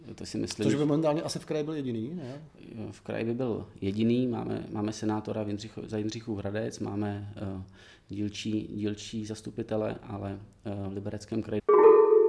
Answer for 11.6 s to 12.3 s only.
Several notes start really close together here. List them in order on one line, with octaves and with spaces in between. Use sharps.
G#4 F#4 E4 A4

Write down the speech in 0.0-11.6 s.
to si myslím. Což by momentálně asi v kraji byl jediný, ne? V kraji by byl jediný, máme, máme senátora v za Jindřichův Hradec, máme uh, dílčí, dílčí zastupitele, ale uh, v Libereckém kraji